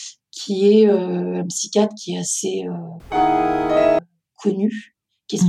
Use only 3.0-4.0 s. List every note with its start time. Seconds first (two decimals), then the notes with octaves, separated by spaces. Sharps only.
3.11 D#3 A#3 E4 G#4 F#5
3.70 D#5
3.77 E5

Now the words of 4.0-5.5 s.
connu, qui est mhm.